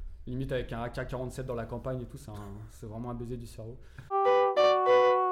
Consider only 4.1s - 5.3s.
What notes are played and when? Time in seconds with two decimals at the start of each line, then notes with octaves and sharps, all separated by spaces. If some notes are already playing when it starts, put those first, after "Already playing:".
Already playing: G4
4.25 B4
4.57 F#4 D5
4.87 B4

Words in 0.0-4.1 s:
limite avec un AK-47 dans la campagne et tout, un- c'est vraiment un baiser du cerveau.